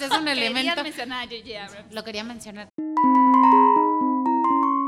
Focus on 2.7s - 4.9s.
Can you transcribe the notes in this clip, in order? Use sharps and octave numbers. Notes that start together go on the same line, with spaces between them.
D#4
B5
C4
B5
C4
C6
A#5
G#4 B5
D#4
C4
E4 A#5
C6
C#4
C#6